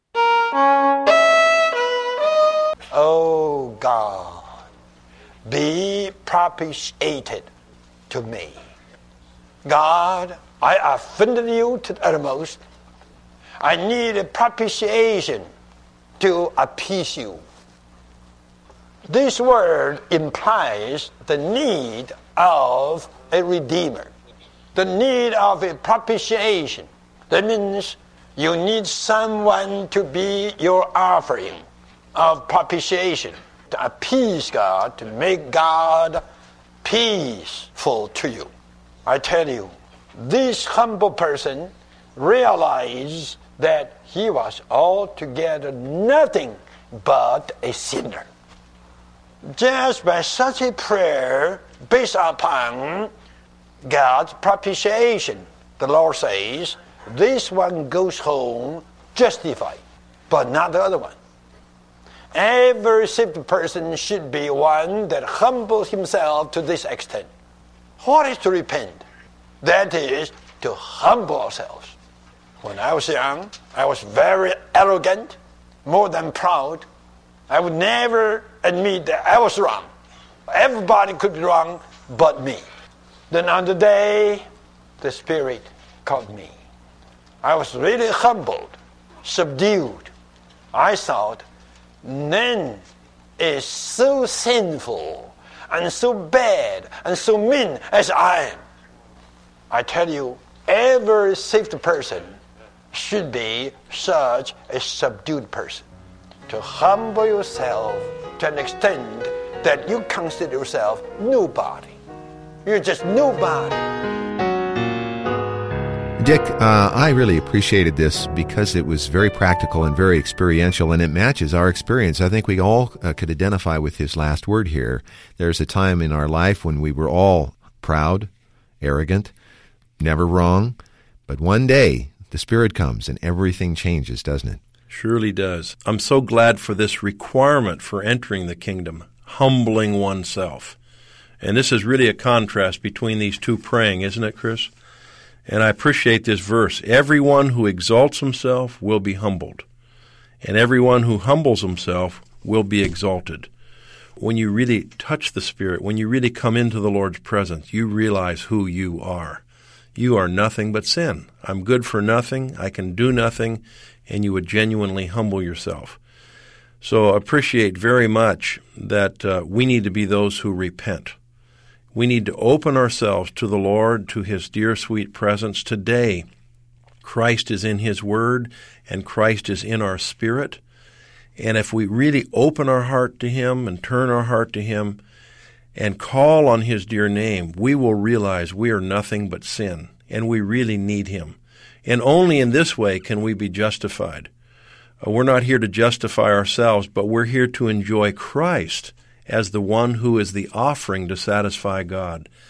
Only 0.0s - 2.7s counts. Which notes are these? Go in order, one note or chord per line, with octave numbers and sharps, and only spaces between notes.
A#4
C#4
E5
B4
D#5